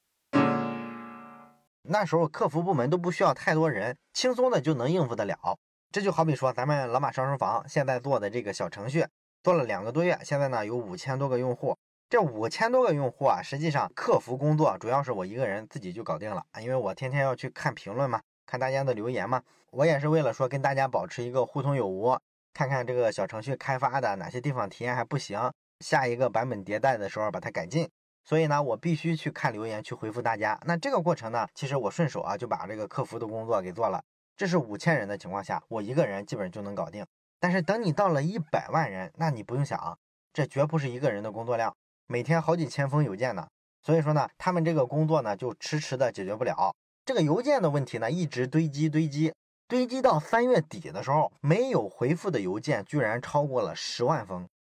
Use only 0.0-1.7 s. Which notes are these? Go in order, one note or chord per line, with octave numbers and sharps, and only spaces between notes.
A#2 D3 G#3 C#4